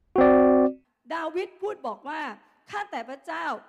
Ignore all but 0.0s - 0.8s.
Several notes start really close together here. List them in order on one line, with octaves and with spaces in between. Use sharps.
F#4 C4 D5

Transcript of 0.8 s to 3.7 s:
ดาวิดพูดบอกว่าข้าแต่พระเจ้า